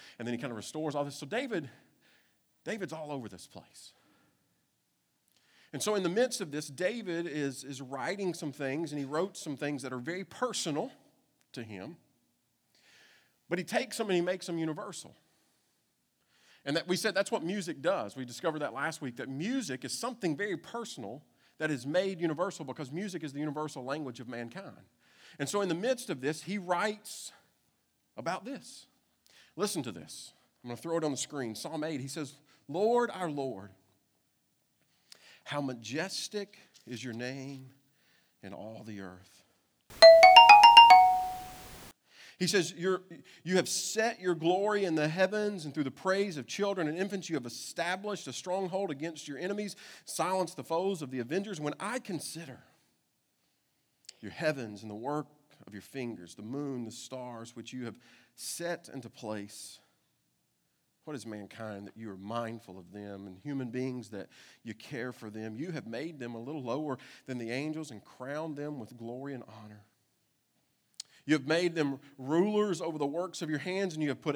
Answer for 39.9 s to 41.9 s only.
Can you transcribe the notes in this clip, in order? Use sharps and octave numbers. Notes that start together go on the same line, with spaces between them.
E5
F#5
A#5
G#5
A#5
A#5
F#5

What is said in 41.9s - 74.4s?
He says, You're, You have set your glory in the heavens, and through the praise of children and infants, you have established a stronghold against your enemies, silenced the foes of the avengers. When I consider your heavens and the work of your fingers, the moon, the stars, which you have set into place, what is mankind that you are mindful of them, and human beings that you care for them? You have made them a little lower than the angels and crowned them with glory and honor. You have made them rulers over the works of your hands, and you have put